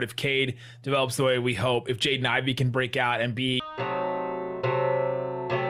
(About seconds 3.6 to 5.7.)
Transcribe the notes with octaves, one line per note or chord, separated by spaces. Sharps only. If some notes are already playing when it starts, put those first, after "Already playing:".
Already playing: D#4
C3 F#3 A3
C3 F#3 A3
C3 F#3 A3 G4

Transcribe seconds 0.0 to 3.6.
If Cade develops the way we hope, if Jaden Ivey can break out and be,